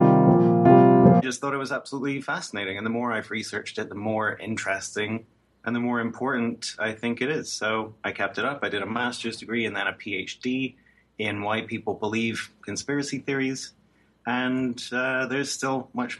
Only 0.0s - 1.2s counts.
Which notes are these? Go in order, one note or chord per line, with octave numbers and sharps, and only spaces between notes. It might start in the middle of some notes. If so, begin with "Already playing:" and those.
Already playing: C3 D#3 G3 F4
A#2 F3
C3 G3 F4
A#2 F3